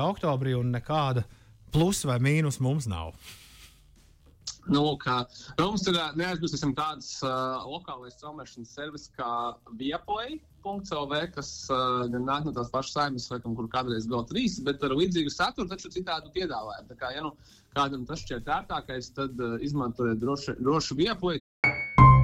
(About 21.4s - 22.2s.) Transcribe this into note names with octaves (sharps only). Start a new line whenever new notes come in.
C#7
C2 C6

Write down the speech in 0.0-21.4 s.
oktobrī un nekāda plus vai mīnus mums nav. Nu, mums ir neaizmirsīsim tādas uh, lokālais traumēšanas servis kā Vieplay.clv, kas uh, gan nāk no tās pašas saimnes, laikam, kur kādreiz vēl trīs, bet ar līdzīgu saturu, taču citādu piedāvājumu. Tā kā, ja nu kādam tas šķiet ērtākais, tad uh, izmantojiet droši, droši Vieplay.